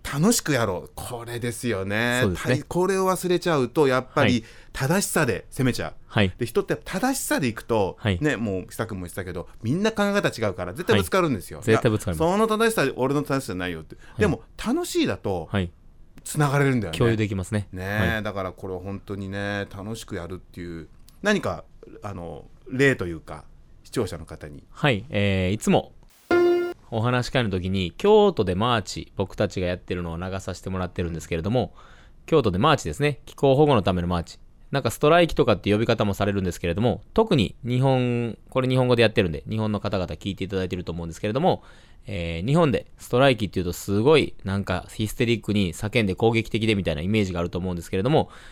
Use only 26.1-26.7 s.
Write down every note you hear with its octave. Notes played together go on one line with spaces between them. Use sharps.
F4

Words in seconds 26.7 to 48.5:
お話し会の時に京都でマーチ僕たちがやってるのを流させてもらってるんですけれども京都でマーチですね。気候保護のためのマーチ。なんかストライキとかって呼び方もされるんですけれども特に日本これ日本語でやってるんで日本の方々聞いていただいてると思うんですけれども、えー日本でストライキっていうとすごいなんかヒステリックに叫んで攻撃的でみたいなイメージがあると思うんですけれども